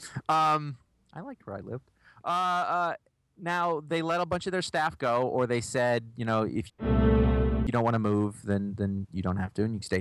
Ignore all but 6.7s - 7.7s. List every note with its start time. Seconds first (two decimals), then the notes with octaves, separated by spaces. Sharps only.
6.81 C2 A#2 A3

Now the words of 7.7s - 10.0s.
you don't want to move, then then you don't have to, and you can stay